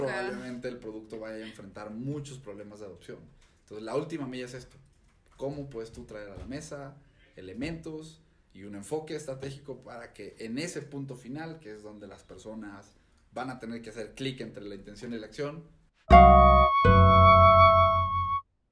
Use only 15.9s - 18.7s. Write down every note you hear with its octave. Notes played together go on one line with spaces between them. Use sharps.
C2 F#3 F#4 D#5 F5 F#5 C#6
F1 F#2 B4 E5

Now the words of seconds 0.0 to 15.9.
probablemente el producto vaya a enfrentar muchos problemas de adopción. Entonces, la última milla es esto. ¿Cómo puedes tú traer a la mesa elementos y un enfoque estratégico para que en ese punto final, que es donde las personas van a tener que hacer clic entre la intención y la acción,